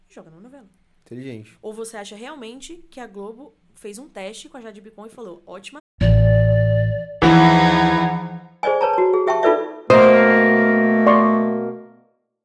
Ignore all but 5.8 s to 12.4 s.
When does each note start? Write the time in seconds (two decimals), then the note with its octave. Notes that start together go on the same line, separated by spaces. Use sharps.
6.01 A1 D5
7.22 D#2 E3 F3 D#4 G#4 F#5
8.63 G#4 C5 D5 D#5 G#5
8.81 B4 C#5 A5 A#5
8.93 F#4 C#5
9.13 G#4
9.27 G4 E5 G5 A5 C#6
9.43 D#4 F4 A4 B4 D5 E5
9.90 B2 A3 A#3 C5 D#6
11.06 D5 C6 C#6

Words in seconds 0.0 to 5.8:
e joga na novela. Inteligente. Ou você acha realmente que a Globo fez um teste com a Jade Picon e falou, ótima